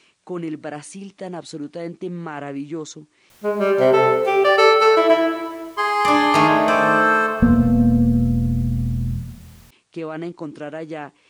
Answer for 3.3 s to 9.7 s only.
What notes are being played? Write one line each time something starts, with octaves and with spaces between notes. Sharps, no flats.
G#3
G3
C3
A4
G4
D5
A4
A4
E4
E4
G#4 C6
D4 D5
D#3 A3
A4 C5 D5
E1 A#3 B3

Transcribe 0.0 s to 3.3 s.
con el Brasil tan absolutamente maravilloso